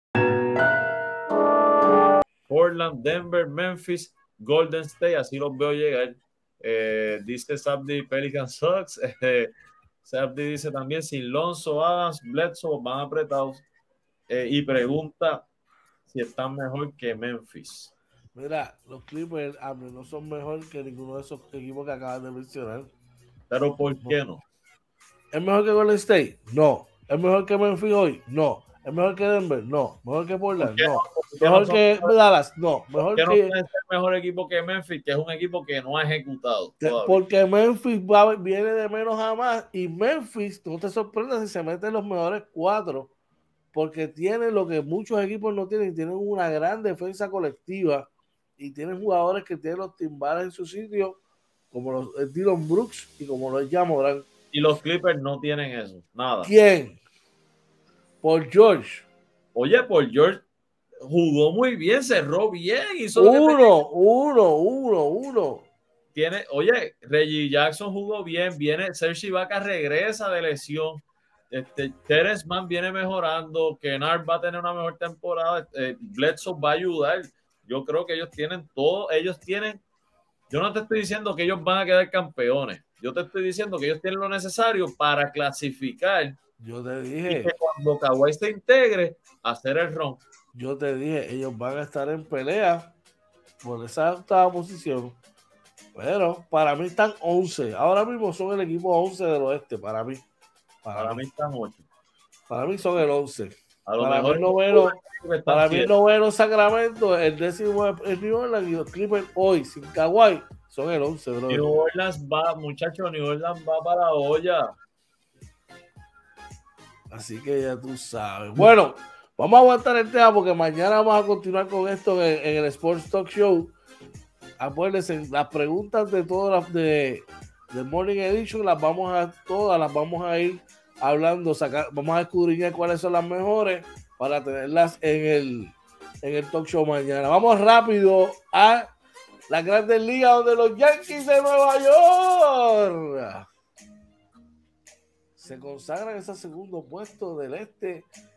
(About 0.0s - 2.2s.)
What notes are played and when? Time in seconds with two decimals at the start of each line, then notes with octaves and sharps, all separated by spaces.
0.15 B2 A#5 G#6 E7
0.56 A#4 E5 F5 F#6
1.30 E3 G#3 A3 D4
1.82 D3 G3 G#3